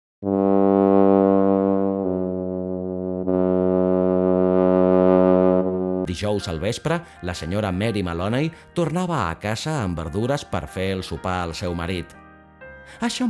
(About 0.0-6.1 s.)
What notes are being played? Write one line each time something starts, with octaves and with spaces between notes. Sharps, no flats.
G2
F#2
F#2
F#2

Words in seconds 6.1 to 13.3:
dijous al vespre, la senyora Mary Maloney tornava a casa amb verdures per fer el sopar al seu marit. Això